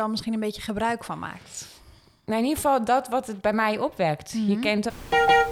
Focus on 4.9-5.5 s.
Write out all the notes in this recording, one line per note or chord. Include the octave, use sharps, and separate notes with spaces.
A#4 G5
A#4 G5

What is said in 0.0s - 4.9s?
dan misschien een beetje gebruik van maakt. Nou, in ieder geval dat wat het bij mij opwekt. Je mhm. kent